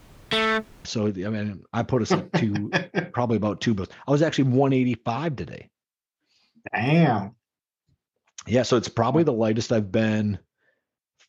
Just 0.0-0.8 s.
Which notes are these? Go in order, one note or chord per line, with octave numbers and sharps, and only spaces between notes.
A3